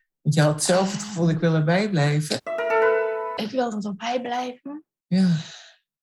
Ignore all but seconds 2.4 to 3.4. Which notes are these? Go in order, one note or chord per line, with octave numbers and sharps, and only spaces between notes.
E5
A#4
A4
B4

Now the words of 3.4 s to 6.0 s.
Ik wilde er bij blijven. Ja,